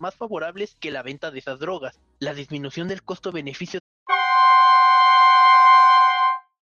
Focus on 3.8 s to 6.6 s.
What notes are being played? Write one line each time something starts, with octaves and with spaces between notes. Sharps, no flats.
F#5 G5 C6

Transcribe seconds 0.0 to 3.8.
más favorables que la venta de esas drogas. La disminución del costo-beneficio